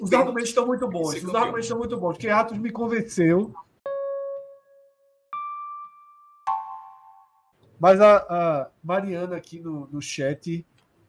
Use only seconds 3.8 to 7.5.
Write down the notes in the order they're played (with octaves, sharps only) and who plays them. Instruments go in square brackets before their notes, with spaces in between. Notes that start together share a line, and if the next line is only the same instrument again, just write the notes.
[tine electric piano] C#5
D6
[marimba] G5 A5 C6 C#6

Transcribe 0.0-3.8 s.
Os argumentos estão muito bons, os argumentos estão muito bons, porque Atos me convenceu,